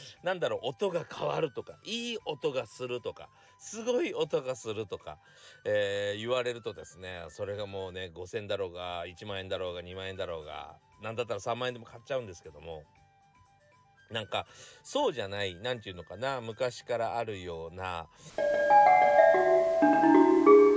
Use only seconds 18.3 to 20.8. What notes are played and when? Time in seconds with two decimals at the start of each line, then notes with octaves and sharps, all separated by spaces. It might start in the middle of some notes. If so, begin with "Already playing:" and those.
18.38 D5
18.54 D5
18.70 G#5
18.86 F#5
19.02 D5
19.18 E5
19.34 F#4
19.82 D4
19.93 D4
20.03 E4
20.15 F#4
20.46 G#4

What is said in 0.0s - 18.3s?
なんだろう、音が変わるとか、いい音がするとか、すごい音がするとか、えー言われるとですね、それがもうね、5000だろうが、1万円だろうが、2万円だろうが、なんだったら3万円でも買っちゃうんですけども、なんか、そうじゃない、なんていうのかな、昔からあるような、